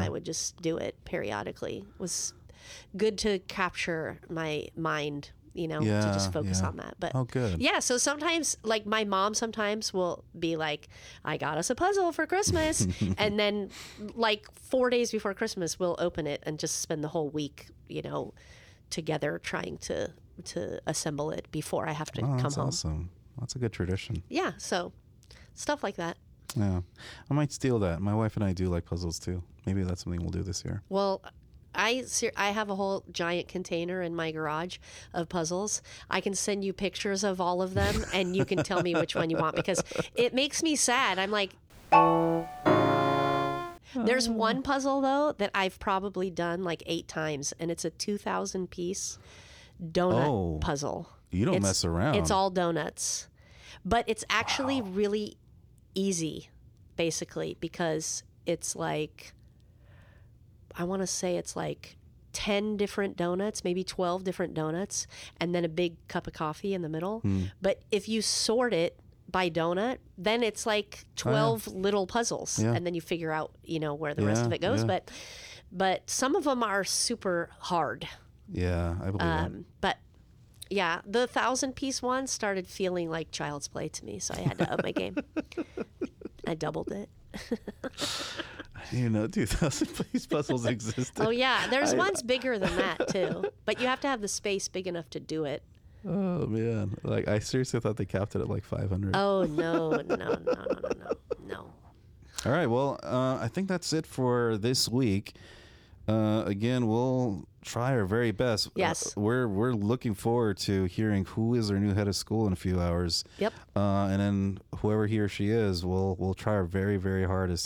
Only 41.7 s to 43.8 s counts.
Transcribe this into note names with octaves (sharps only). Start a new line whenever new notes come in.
E3 D5 F#5 G#5 A5 C#6
A1 C#3 D#4 F4 F#4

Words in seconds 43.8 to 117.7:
there's one puzzle though that I've probably done like eight times, and it's a 2,000 piece donut Oh. puzzle. You don't It's- mess around. It's all donuts, but it's actually really easy, basically, because it's like I want to say it's like 10 different donuts, maybe 12 different donuts, and then a big cup of coffee in the middle. Hmm. But if you sort it by donut, then it's like 12 little puzzles. Yeah. And then you figure out, you know, where the rest of it goes. yeah. But, but some of them are super hard. Yeah, I believe that. Um, but yeah, the thousand piece one started feeling like child's play to me. So I had to up my game. I doubled it. You know, 2,000 piece puzzles existed. Oh yeah, there's ones bigger than that too. But you have to have the space big enough to do it. Oh, man. Like, I seriously thought they capped it at like 500. Oh no, no, no, no, no, no, no. All right. Well, uh, I think that's it for this week. Uh, again, we'll try our very best. Yes. Uh, we're we're looking forward to hearing who is our new head of school in a few hours. Yep. Uh, and then whoever he or she is, we'll we'll try our very very hardest